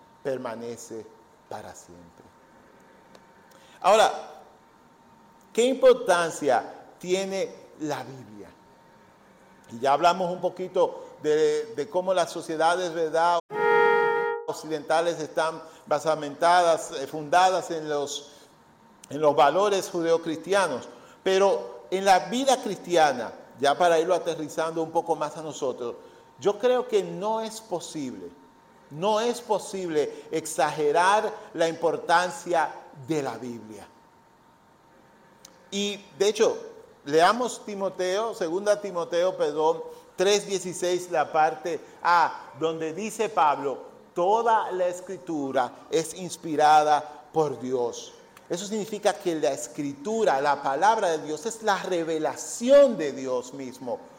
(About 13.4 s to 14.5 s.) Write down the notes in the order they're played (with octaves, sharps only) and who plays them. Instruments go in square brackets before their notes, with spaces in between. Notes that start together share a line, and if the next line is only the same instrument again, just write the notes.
[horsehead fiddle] G#4 A#4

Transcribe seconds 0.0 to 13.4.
permanece para siempre. Ahora, ¿qué importancia tiene la Biblia? Ya hablamos un poquito de, cómo las sociedades ¿verdad?